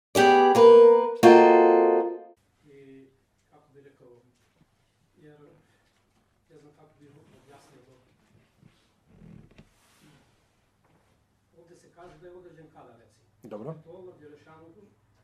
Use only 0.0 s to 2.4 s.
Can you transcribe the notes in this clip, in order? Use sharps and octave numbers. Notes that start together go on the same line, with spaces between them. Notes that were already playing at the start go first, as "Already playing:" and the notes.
B3 G4 G#4 D5
A#3 A#4 B4
A#3 C4 F4 F#4 A4 D#5